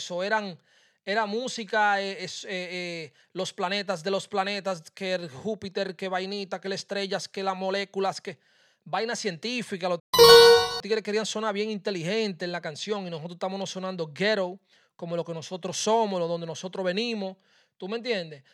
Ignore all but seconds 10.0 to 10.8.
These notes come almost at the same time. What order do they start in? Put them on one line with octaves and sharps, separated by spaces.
B5 A#4 C#6 F#5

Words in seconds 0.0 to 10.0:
eso eran era música, eh, eh, los planetas de los planetas, que el Júpiter, que vainita, que las estrellas, que las moléculas, que vaina científica. Los